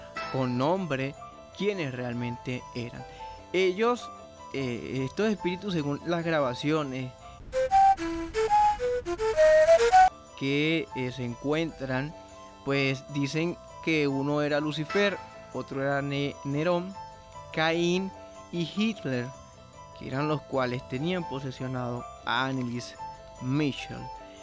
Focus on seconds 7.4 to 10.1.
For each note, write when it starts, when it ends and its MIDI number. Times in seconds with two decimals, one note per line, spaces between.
7.53 7.65 72
7.71 7.92 79
7.98 8.24 64
8.35 8.46 69
8.50 8.68 80
8.80 8.98 71
9.05 9.13 65
9.19 9.34 69
9.36 9.66 75
9.66 9.75 76
9.78 9.88 70
9.92 10.04 78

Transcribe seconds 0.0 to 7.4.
con nombre quiénes realmente eran. Ellos eh, estos espíritus según las grabaciones